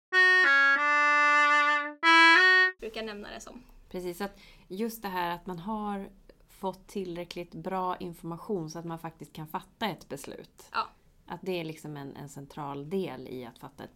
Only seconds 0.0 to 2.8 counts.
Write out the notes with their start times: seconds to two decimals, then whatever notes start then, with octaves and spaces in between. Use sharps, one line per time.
0.13 F#4
0.45 C#4
0.77 D4
2.04 E4
2.36 F#4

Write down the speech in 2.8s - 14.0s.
brukar nämna det som. Precis, att just det här att man har fått tillräckligt bra information så att man faktiskt kan fatta ett beslut. Ja, Att det är liksom en, en central del i att fatta ett